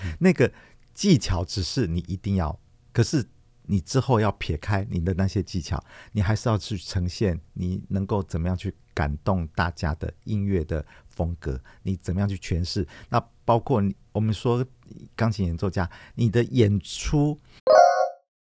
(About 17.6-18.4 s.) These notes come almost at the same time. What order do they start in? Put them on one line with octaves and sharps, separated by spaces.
C5 D#5 C#5 F#5 F5